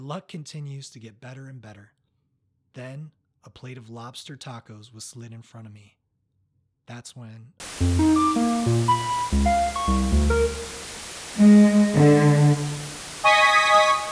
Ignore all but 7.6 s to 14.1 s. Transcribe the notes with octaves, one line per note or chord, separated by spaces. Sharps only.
F2
D#4
D6
A#3
A#2
B5
C#2
F5
C#6
C2
D2
A#4
G#3
D3
D#5 G#5 C#6 D#6 B6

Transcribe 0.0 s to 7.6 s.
luck continues to get better and better. Then a plate of lobster tacos was slid in front of me. That's when